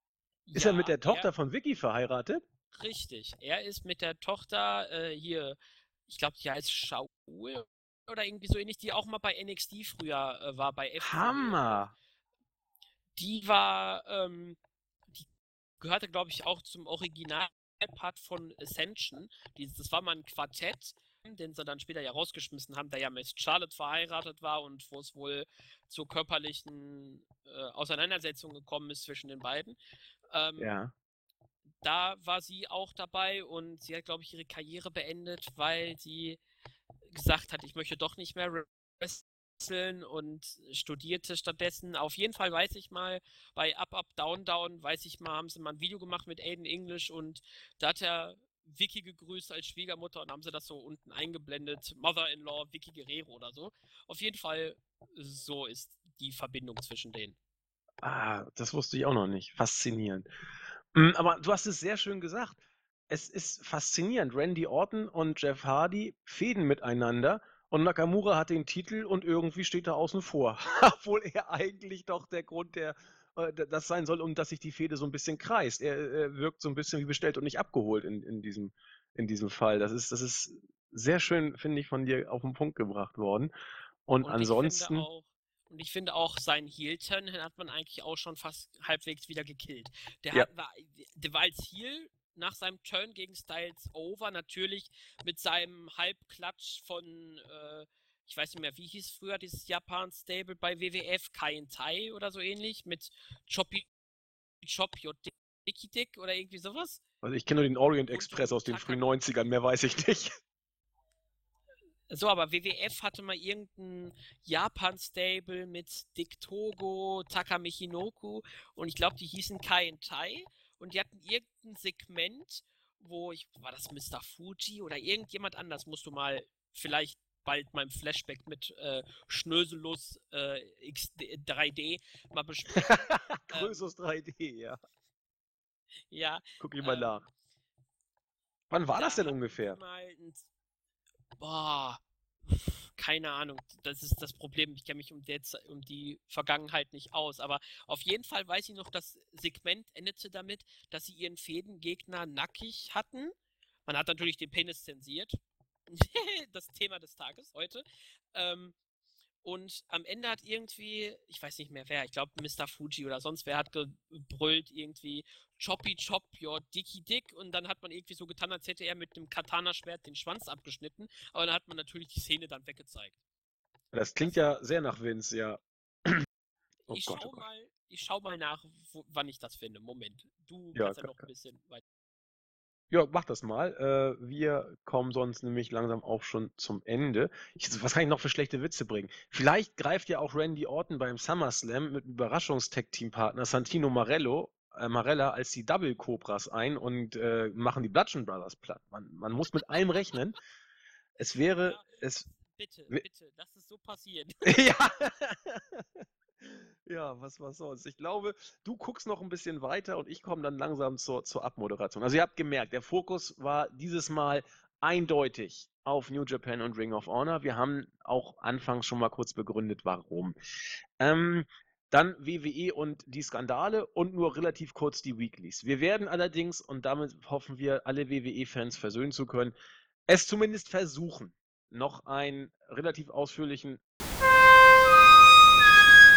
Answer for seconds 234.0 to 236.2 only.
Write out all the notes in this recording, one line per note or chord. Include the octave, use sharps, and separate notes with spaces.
C5
D#6
G#6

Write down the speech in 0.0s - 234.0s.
Ist ja, er mit der Tochter er, von Vicky verheiratet? Richtig. Er ist mit der Tochter äh, hier, ich glaube, die heißt Shaul oder irgendwie so ähnlich, die auch mal bei NXT früher äh, war, bei FW. Hammer! Die war, ähm, die gehörte, glaube ich, auch zum Originalpart von Ascension. Die, das war mal ein Quartett den sie dann später ja rausgeschmissen haben, der ja mit Charlotte verheiratet war und wo es wohl zu körperlichen äh, Auseinandersetzungen gekommen ist zwischen den beiden. Ähm, ja. Da war sie auch dabei und sie hat, glaube ich, ihre Karriere beendet, weil sie gesagt hat, ich möchte doch nicht mehr wresteln und studierte stattdessen. Auf jeden Fall weiß ich mal, bei Up Up Down Down, weiß ich mal, haben sie mal ein Video gemacht mit Aiden English und da hat er Vicky gegrüßt als Schwiegermutter und haben sie das so unten eingeblendet. Mother-in-law, Vicky Guerrero oder so. Auf jeden Fall, so ist die Verbindung zwischen denen. Ah, das wusste ich auch noch nicht. Faszinierend. Hm, aber du hast es sehr schön gesagt. Es ist faszinierend. Randy Orton und Jeff Hardy fäden miteinander und Nakamura hat den Titel und irgendwie steht er außen vor. Obwohl er eigentlich doch der Grund der das sein soll und dass sich die Fehde so ein bisschen kreist. Er, er wirkt so ein bisschen wie bestellt und nicht abgeholt in, in, diesem, in diesem Fall. Das ist, das ist sehr schön, finde ich, von dir auf den Punkt gebracht worden. Und, und ansonsten. Auch, und ich finde auch, seinen Heel-Turn hat man eigentlich auch schon fast halbwegs wieder gekillt. Der, ja. hat, war, der war als Heel nach seinem Turn gegen Styles over natürlich mit seinem Halbklatsch von äh, ich weiß nicht mehr, wie hieß früher dieses Japan-Stable bei WWF, Kain Tai oder so ähnlich, mit Choppy Chop Your Dicky Dick oder irgendwie sowas. Also ich kenne nur den Orient Express aus den frühen 90ern, mehr weiß ich nicht. So, aber WWF hatte mal irgendein Japan-Stable mit Dick Togo, Taka Michinoku und ich glaube, die hießen Kai Tai und die hatten irgendein Segment, wo ich, war das Mr. Fuji oder irgendjemand anders, musst du mal vielleicht bald meinem Flashback mit äh, Schnöselus äh, XD, 3D mal besprechen. Größeres ähm, 3D, ja. Ja. Guck ich mal ähm, nach. Wann war da das denn ungefähr? Ein, boah, keine Ahnung. Das ist das Problem. Ich kenne mich um, der, um die Vergangenheit nicht aus. Aber auf jeden Fall weiß ich noch, das Segment endete damit, dass sie ihren Fädengegner nackig hatten. Man hat natürlich den Penis zensiert. das Thema des Tages heute. Ähm, und am Ende hat irgendwie, ich weiß nicht mehr wer, ich glaube Mr. Fuji oder sonst wer hat gebrüllt irgendwie Choppy Chop your Dicky Dick und dann hat man irgendwie so getan, als hätte er mit dem Katana-Schwert den Schwanz abgeschnitten, aber dann hat man natürlich die Szene dann weggezeigt. Das klingt ja sehr nach Vince, ja. Oh ich, Gott, schau oh mal, ich schau mal nach, wo, wann ich das finde. Moment, du ja, kannst ja noch ein bisschen weiter. Ja, mach das mal. Äh, wir kommen sonst nämlich langsam auch schon zum Ende. Ich, was kann ich noch für schlechte Witze bringen? Vielleicht greift ja auch Randy Orton beim SummerSlam mit Überraschungstag-Team-Partner Santino Marello, äh, Marella als die Double Cobras ein und äh, machen die Bludgeon Brothers platt. Man, man muss mit allem rechnen. Es wäre, ja, es. Bitte, bitte, lass es so passieren. ja. Ja, was, was sonst? Ich glaube, du guckst noch ein bisschen weiter und ich komme dann langsam zur, zur Abmoderation. Also ihr habt gemerkt, der Fokus war dieses Mal eindeutig auf New Japan und Ring of Honor. Wir haben auch anfangs schon mal kurz begründet, warum. Ähm, dann WWE und die Skandale und nur relativ kurz die Weeklies. Wir werden allerdings, und damit hoffen wir, alle WWE-Fans versöhnen zu können, es zumindest versuchen, noch einen relativ ausführlichen